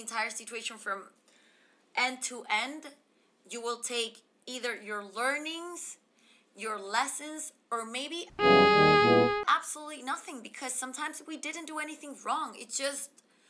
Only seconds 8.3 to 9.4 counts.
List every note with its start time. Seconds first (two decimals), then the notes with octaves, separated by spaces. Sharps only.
8.41 F#2 C#3 E3 G3 B3 G#4
8.69 D#2 D#3 G3
8.99 A#2 G3 B3 E4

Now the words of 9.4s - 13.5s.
absolutely nothing because sometimes we didn't do anything wrong. It's just